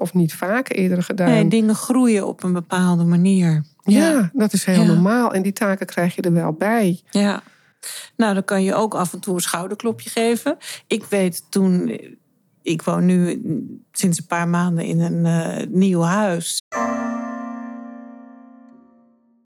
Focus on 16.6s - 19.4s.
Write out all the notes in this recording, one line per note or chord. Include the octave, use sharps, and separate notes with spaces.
A#3 C4 C5 D5 E5